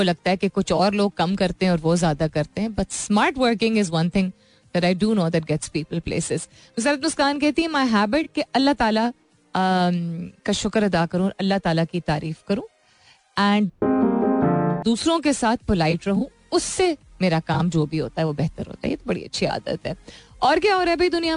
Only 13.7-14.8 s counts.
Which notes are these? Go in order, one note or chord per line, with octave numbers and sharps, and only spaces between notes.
G#3 C4
G3 A#3
G#3 C4
D3 F3